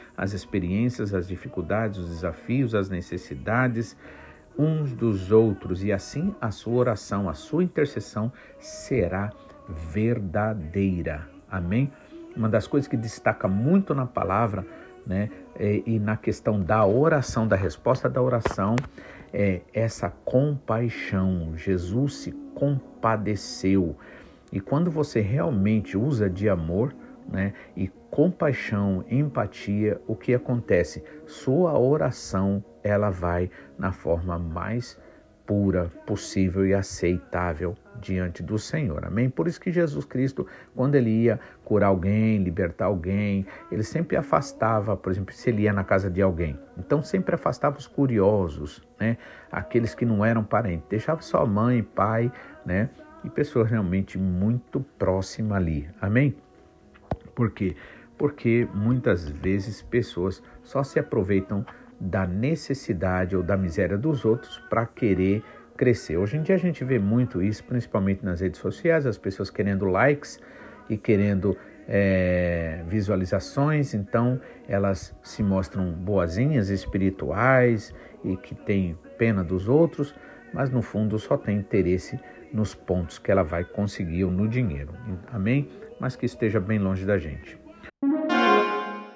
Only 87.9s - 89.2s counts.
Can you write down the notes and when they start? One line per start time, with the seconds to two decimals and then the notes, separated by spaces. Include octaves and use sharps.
88.03 C#4
88.12 D#4
88.29 A#3 C#4 F4 C5 F#5
88.47 G#3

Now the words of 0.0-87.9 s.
as experiências, as dificuldades, os desafios, as necessidades uns dos outros, e assim a sua oração, a sua intercessão será verdadeira. Amém? Uma das coisas que destaca muito na palavra né? E, e na questão da oração, da resposta da oração, é essa compaixão. Jesus se compadeceu. E quando você realmente usa de amor, né, e compaixão, empatia, o que acontece? Sua oração ela vai na forma mais pura possível e aceitável diante do Senhor. Amém? Por isso que Jesus Cristo, quando ele ia curar alguém, libertar alguém, ele sempre afastava, por exemplo, se ele ia na casa de alguém. Então sempre afastava os curiosos, né? Aqueles que não eram parentes. Deixava só mãe, pai, né? E pessoas realmente muito próximas ali. Amém? Por quê? Porque muitas vezes pessoas só se aproveitam da necessidade ou da miséria dos outros para querer crescer. Hoje em dia a gente vê muito isso, principalmente nas redes sociais, as pessoas querendo likes e querendo é, visualizações, então elas se mostram boazinhas, espirituais e que têm pena dos outros, mas no fundo só tem interesse nos pontos que ela vai conseguir ou no dinheiro. Amém? Mas que esteja bem longe da gente.